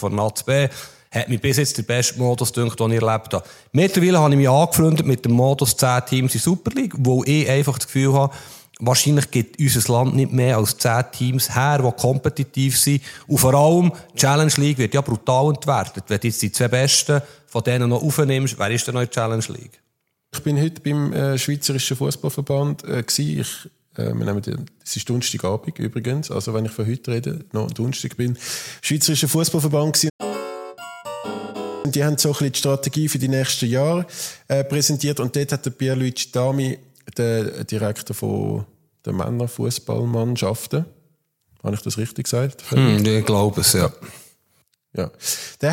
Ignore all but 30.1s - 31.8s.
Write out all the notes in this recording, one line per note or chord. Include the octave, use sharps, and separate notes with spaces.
C#2 B3 F4 G#4 D5 A5
C#4 F#4 A4 C5 C#5
F5 B5 C#6
B4 D5 A5 A#5
D2 G#2 C#3 G3 A#4
G2 G#3 B3 E4